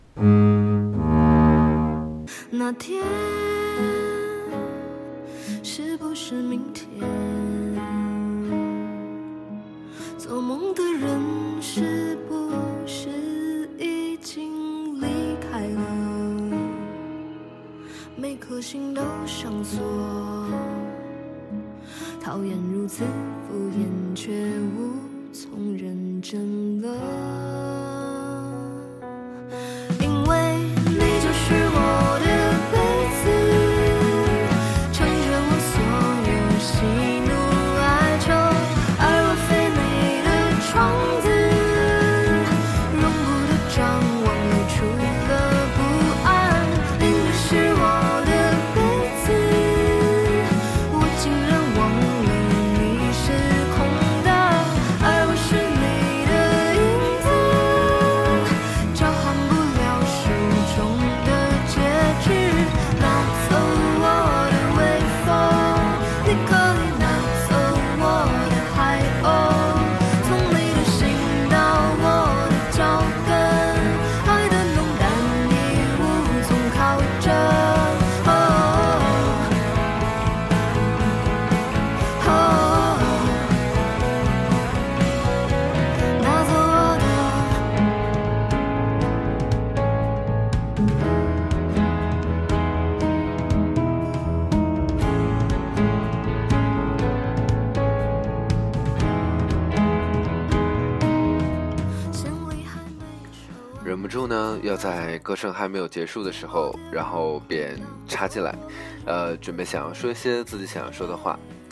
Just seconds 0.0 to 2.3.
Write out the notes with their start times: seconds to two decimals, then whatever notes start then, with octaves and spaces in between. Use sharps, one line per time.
0.18 G#2
0.96 D#2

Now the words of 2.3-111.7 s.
那天是不是明天？做梦的人是不是已经离开了？每颗心都上锁，讨厌如此敷衍，却无从认真了。忍不住呢，要在歌声还没有结束的时候，然后便插进来，呃，准备想要说一些自己想要说的话。